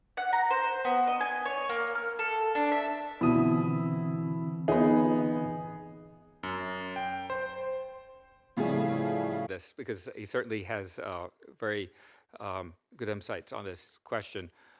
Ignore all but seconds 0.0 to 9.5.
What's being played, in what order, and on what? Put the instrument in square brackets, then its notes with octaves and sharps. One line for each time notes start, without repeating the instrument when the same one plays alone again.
[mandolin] F#5
A#5
C5
B3
D#5
G#5
C#5
A#3
F6
A4
D4
E5
[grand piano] B2 D#6 [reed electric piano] D3 E3 C4 [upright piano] E4
[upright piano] B3 D#4 [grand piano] G#4
[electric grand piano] F#2
G5
C5
[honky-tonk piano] A2 C#3 F3 G3 A3 G#4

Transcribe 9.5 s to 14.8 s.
this because he certainly has uh, very um, good insights on this question.